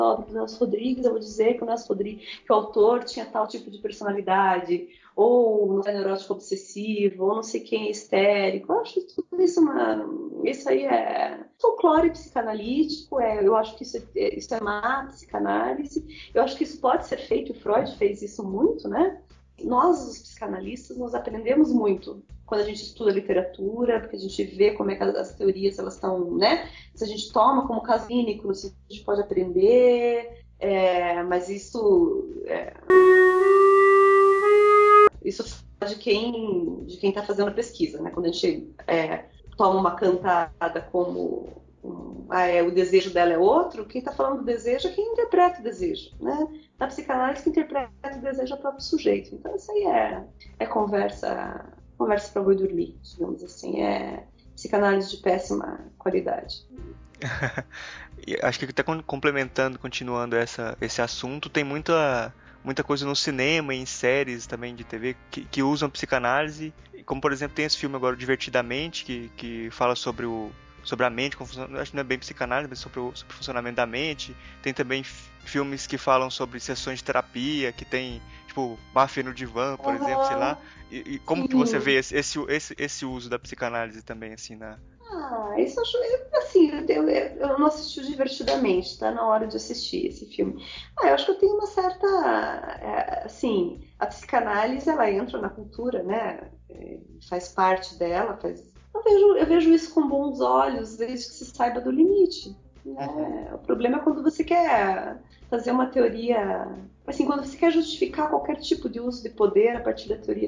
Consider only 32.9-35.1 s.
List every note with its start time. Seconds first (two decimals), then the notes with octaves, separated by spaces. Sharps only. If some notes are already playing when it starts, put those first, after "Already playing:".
Already playing: F#4
33.38 G4
34.40 G#4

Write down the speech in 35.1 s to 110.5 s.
isso de quem de quem está fazendo a pesquisa, né? Quando a gente é, toma uma cantada como um, ah, é, o desejo dela é outro, quem está falando do desejo é quem interpreta o desejo, né? Na psicanálise, quem interpreta o desejo é o próprio sujeito. Então, isso aí é, é conversa conversa para boi dormir, digamos assim. É psicanálise de péssima qualidade. Acho que até complementando, continuando essa, esse assunto, tem muita, muita coisa no cinema e em séries também de TV que, que usam psicanálise. Como, por exemplo, tem esse filme agora, Divertidamente, que, que fala sobre o sobre a mente, acho que não é bem psicanálise, mas sobre o, sobre o funcionamento da mente. Tem também filmes que falam sobre sessões de terapia, que tem, tipo, Buffy no divã, por uhum. exemplo, sei lá. E, e como Sim. que você vê esse, esse, esse, uso da psicanálise também, assim, na, ah, isso acho. Assim, eu, eu, não assisti divertidamente, tá na hora de assistir esse filme. Ah, eu acho que eu tenho uma certa. É, assim, a psicanálise ela entra na cultura, né? É, faz parte dela, faz. Eu vejo, eu vejo isso com bons olhos desde que se saiba do limite. Né? O problema é quando você quer fazer uma teoria. Assim, quando você quer justificar qualquer tipo de uso de poder a partir da teoria